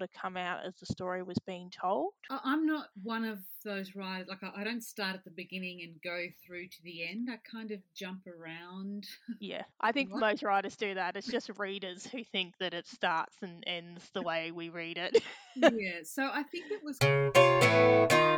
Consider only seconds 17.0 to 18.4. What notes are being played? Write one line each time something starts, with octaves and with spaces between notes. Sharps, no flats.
C#3
C3 F4 C#5
A2 E3 A3 B3
D#3 D#4 F4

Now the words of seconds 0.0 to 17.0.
of come out as the story was being told? I'm not one of those writers, like I don't start at the beginning and go through to the end. I kind of jump around. Yeah, I think most writers do that. It's just readers who think that it starts and ends the way we read it. yeah, so I think it was